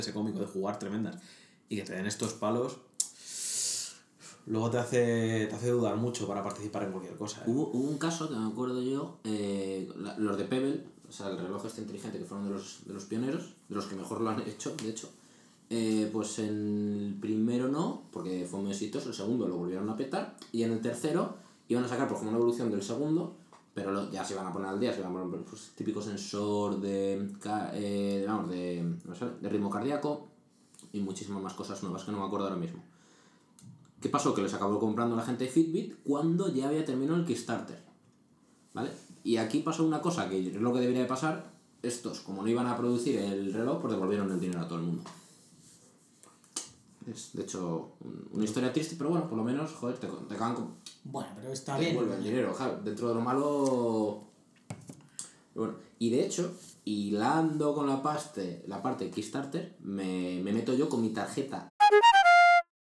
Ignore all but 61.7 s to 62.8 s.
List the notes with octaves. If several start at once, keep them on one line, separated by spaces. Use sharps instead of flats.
G#5
G#4
A#5
G5
F5